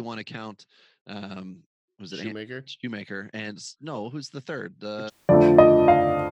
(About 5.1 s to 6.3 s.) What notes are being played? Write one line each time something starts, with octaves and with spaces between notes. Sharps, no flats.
F2 D3 F3 A3 D5
D#5
F5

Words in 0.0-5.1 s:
want to count. Um, was it Shoemaker, Shoemaker and no, who's the third? The